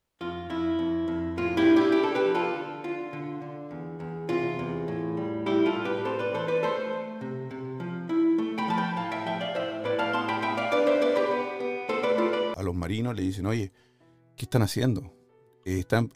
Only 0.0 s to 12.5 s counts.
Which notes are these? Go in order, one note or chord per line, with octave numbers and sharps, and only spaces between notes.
F2 F4
F2 E4
F2
F2
A2 F4
E4 G4
D4
E4 G4
D4 G4
A4
G4 B4
F3
F4 A4
D3
D3 F4
D3
D3
E2
E2
C3 F4
E2
A2
G3
G3 E4 G4
F4 A4
A2
G4 B4
C4 A4 C5
B4 D5
E3 A4 C5
B4 D5
A3 A4 C5
A3
C3
C3
F3
E4
A3
G5 B5
F3 A5
G5 B5
A2 F5 A5
E5 G5
F3 E5 G5
D5 F5
A2 C5 E5
A2 B4 D5
F5 A5
B3 A5 C6
G5 B5
B3 E5 G5
D5 F5
D4 B4 D5
C5 E5
B3 B4 D5
G4 B4
B3
B3
A3 A4 C5
B4 D5
A3 F4 A4
B4 D5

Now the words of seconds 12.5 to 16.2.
a los marinos, le dicen, oye, ¿qué están haciendo? Eh, están,